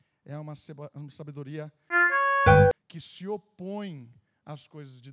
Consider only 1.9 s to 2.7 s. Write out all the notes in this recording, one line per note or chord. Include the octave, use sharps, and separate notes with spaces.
F4
C#5
G1 G#2 B4 G5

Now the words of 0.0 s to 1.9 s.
é uma sabedoria